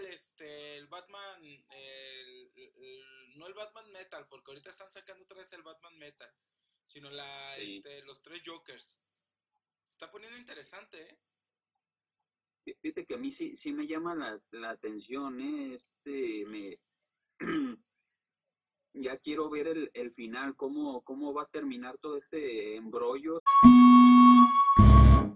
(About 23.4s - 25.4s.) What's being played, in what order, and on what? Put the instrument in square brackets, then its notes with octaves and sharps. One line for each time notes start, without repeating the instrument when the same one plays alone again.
[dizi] C#6
[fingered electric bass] B3
C2 G#2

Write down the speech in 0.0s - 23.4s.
el, este, el Batman, el- el- no el Batman Metal, porque ahorita están sacando otra vez el Batman Metal, sino la, Sí. este, los tres Jokers. Se está poniendo interesante, ¿eh? Fíjate que a mí sí, sí me llama la, la atención, ¿eh? Este, me... ya quiero ver el, el final, cómo, cómo va a terminar todo este embrollo.